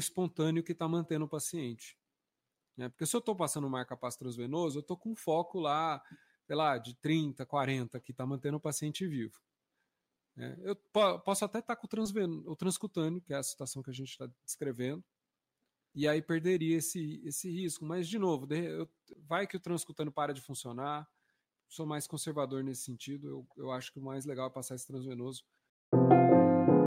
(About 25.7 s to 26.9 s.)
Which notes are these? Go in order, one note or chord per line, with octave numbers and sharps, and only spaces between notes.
C3 F3 B3
F4
G#2 F3 C4
D3 F3 G#3 B3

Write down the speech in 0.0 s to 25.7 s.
espontâneo que está mantendo o paciente. Né? Porque se eu estou passando marca-passo transvenoso, eu estou com foco lá, sei lá, de 30, 40, que está mantendo o paciente vivo. É, eu posso até estar tá com o, o transcutâneo, que é a situação que a gente está descrevendo, e aí perderia esse, esse risco. Mas, de novo, eu, vai que o transcutâneo para de funcionar, sou mais conservador nesse sentido. Eu, eu acho que o mais legal é passar esse transvenoso